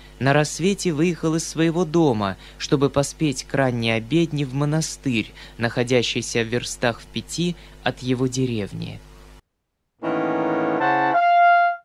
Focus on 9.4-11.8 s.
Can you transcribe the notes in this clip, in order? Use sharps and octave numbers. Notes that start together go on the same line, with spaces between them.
A2 D#3 E3 A#3 B3 C#4
C#3 C#4 E4 C5 F#5 A5
F5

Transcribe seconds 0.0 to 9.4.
на рассвете выехал из своего дома, чтобы поспеть к ранней обедне в монастырь, находящийся в верстах в пяти от его деревни.